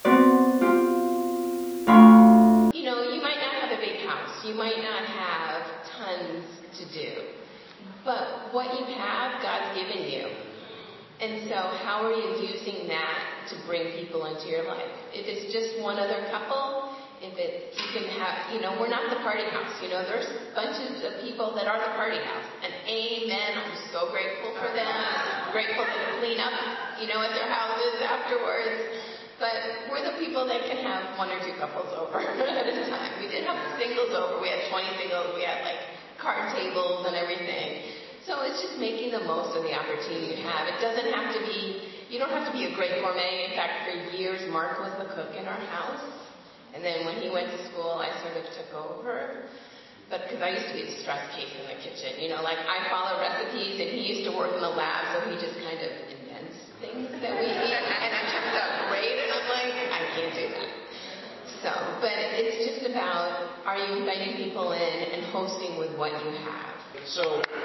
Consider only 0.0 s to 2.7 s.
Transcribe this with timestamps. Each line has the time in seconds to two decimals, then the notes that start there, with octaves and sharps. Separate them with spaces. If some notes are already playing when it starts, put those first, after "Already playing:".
0.05 B3 C4 F#4 B4 D5
0.61 F4 G4
1.87 D2 F4 F5 B5 C#6 D6